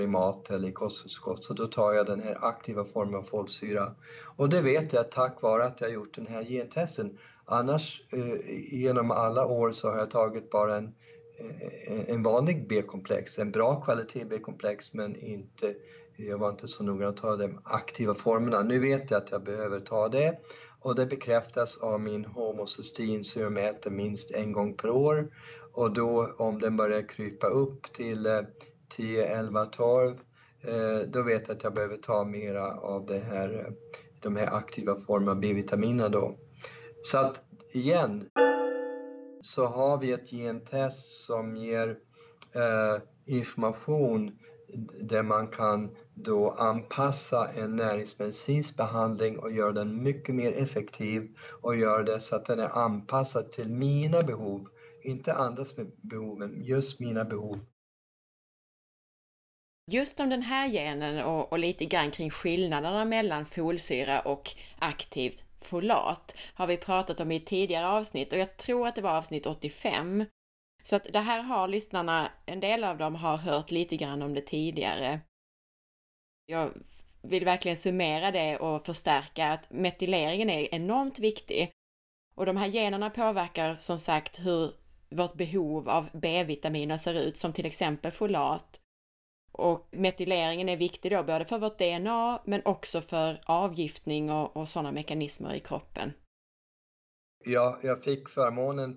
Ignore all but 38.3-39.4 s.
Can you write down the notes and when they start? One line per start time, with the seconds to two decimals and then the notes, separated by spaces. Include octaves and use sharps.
38.36 C#4 D#4 B4 C5 D#5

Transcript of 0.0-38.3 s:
i mat eller i kosttillskott, så då tar jag den här aktiva formen av folsyra. Och det vet jag tack vare att jag gjort den här gentesten. Annars eh, genom alla år så har jag tagit bara en, en vanlig B-komplex, en bra kvalitet B-komplex men inte, jag var inte så noggrann att ta de aktiva formerna. Nu vet jag att jag behöver ta det och det bekräftas av min homocystein som jag mäter minst en gång per år. Och då om den börjar krypa upp till 10, 11, 12 då vet jag att jag behöver ta mera av det här de här aktiva formerna av B-vitaminer då. Så att igen